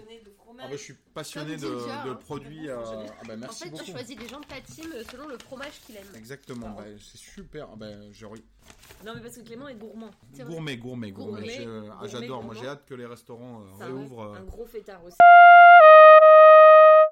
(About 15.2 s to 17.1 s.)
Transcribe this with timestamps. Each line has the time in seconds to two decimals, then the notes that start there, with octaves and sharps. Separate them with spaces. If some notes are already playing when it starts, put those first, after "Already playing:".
Already playing: F5
15.80 D#5
16.20 D#5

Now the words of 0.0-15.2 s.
ah bah, je suis passionné de, hein. produits. euh, Ah bah, En merci fait, tu beaucoup. choisis les gens de ta team selon le fromage qu'il aime. Exactement, bah, c'est super. Bah, j'ai- Non, mais parce que Clément est gourmand. C'est vrai. Gourmet, gourmet, gourmet. Ah, J'adore, moi j'ai hâte que les restaurants euh, C'est réouvrent. euh. un gros fêtard aussi.